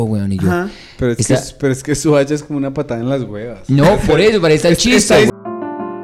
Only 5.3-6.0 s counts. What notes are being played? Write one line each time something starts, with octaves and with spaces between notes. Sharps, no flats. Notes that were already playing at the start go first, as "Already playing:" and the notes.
Already playing: A2 G3
A2 F4
D4
G3 F4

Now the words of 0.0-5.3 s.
weón. Y yo, Ajá. Pero es, Está- que, pero es que su hacha es como una patada en las huevas. no, por eso, para ahí está el Es- chiste, Está weón.